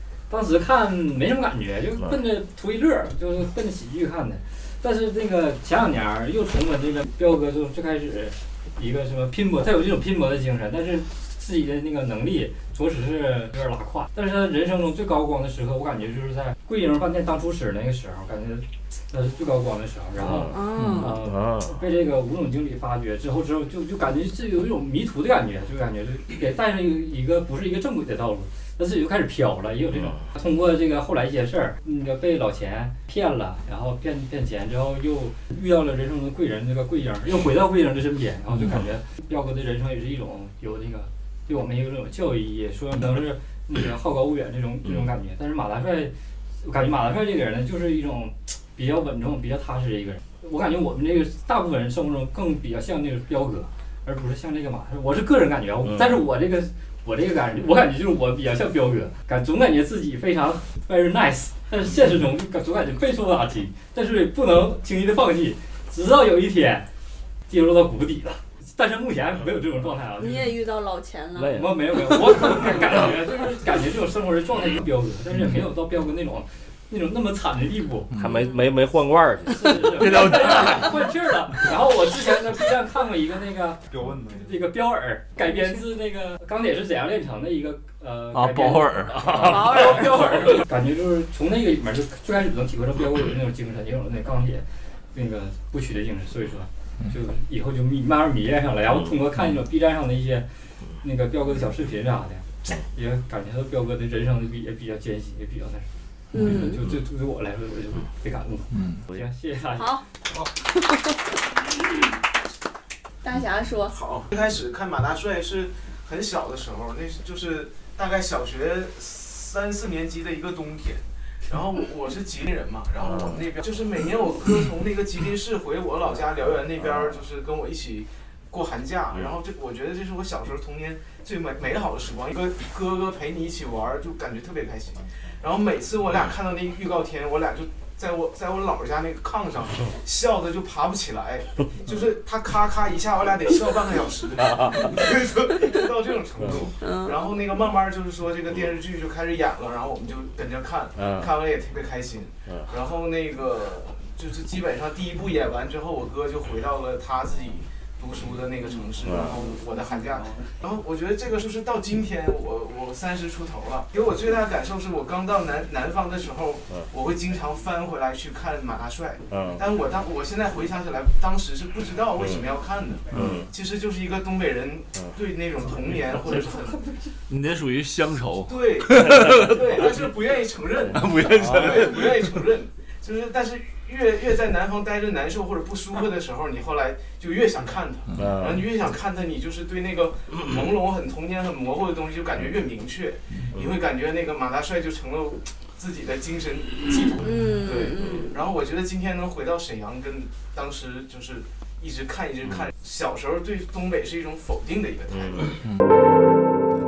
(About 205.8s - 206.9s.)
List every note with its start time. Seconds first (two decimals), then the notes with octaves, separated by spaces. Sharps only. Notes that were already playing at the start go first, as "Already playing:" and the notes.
Already playing: G2 E3 G3 C4 A#4 C5
205.90 A4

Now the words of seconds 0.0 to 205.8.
当时看没什么感觉，就奔着图一乐，就是奔着喜剧看的。但是那个前两年又重温这个彪哥，就最开始一个什么拼搏，他有这种拼搏的精神，但是自己的那个能力着实是有点拉胯。但是他人生中最高光的时刻，我感觉就是在桂英饭店当厨师那个时候，感觉。那是最高光的时候，然后，呃，被这个吴总经理发掘之后，之后就就感觉是有一种迷途的感觉，就感觉就给带上一个不是一个正轨的道路，他自己就开始飘了，也有这种。通过这个后来一些事儿，那个被老钱骗了，然后骗骗钱之后，又遇到了人生的贵人，那个桂英，又回到桂英的身边，然后就感觉彪哥的人生也是一种有那个对我们有这种教育意义，说能是那个好高骛远这种这种感觉。但是马大帅，我感觉马大帅这个人呢，就是一种。比较稳重、比较踏实的一个人，我感觉我们这个大部分人生活中更比较像那个彪哥，而不是像这个马。我是个人感觉，但是我这个我这个感觉，我感觉就是我比较像彪哥，感总感觉自己非常 very nice，但是现实中就总感觉备受打击，但是不能轻易的放弃，直到有一天跌落到谷底了。但是目前没有这种状态啊。你也遇到老钱了？我没有没有，我感感觉就是感觉这种生活的状态像彪哥，但是也没有到彪哥那种。那种那么惨的地步，还没没没换罐儿去，换气儿了。然后我之前在 B 站看过一个那个标问的这个标尔改编自那个《钢铁是怎样炼成的》一个呃啊，改编保尔，保标尔，标尔，感觉就是从那个里面就最开始能体会到彪哥的那种精神，也有那钢铁 那个不屈的精神，所以说就以后就迷慢慢迷恋上了。然后通过看那种 B 站上的一些 那个彪哥的小视频啥的，也感觉到彪哥的人生比也比较艰辛，也比较那什么。嗯，就就对我来说，我就被感动。嗯，行，谢谢大家。好，大侠说，好，一开始看马大帅是很小的时候，那是就是大概小学三四年级的一个冬天。然后我我是吉林人嘛，然后我们那边就是每年我哥从那个吉林市回我老家辽源那边儿，就是跟我一起过寒假。然后这我觉得这是我小时候童年最美美好的时光，一个哥哥陪你一起玩儿，就感觉特别开心。然后每次我俩看到那个预告片，我俩就在我在我姥姥家那个炕上笑的就爬不起来，就是他咔咔一下，我俩得笑半个小时， 到这种程度。嗯然后那个慢慢就是说这个电视剧就开始演了，然后我们就跟着看，嗯看完也特别开心嗯。然后那个就是基本上第一部演完之后，我哥就回到了他自己读书的那个城市，嗯然后我的寒假。然后我觉得这个就是到今天我我三十出头了，给我最大的感受是我刚到南南方的时候嗯，我会经常翻回来去看马大帅。嗯但我当我现在回想起来，当时是不知道为什么要看的。嗯，其实就是一个东北人对那种童年或者是很你那属于乡愁，对对，但是不愿意承认， 不愿意承认。不愿意承认，就是但是越越在南方待着难受或者不舒服的时候，你后来就越想看他，然后你嗯越想看他，你就是对那个朦胧、很童年、很模糊的东西就感觉越明确，你会感觉那个马大帅就成了自己的精神寄托。嗯对。嗯。然后我觉得今天能回到沈阳，跟当时就是一直看一直看，小时候对东北是一种否定的一个态度，嗯。